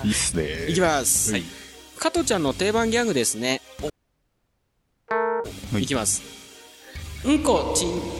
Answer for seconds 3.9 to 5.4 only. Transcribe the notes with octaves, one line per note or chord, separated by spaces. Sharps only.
A3 A#4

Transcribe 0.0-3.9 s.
いいっすね。いきます、はい加トちゃんの定番ギャグですね。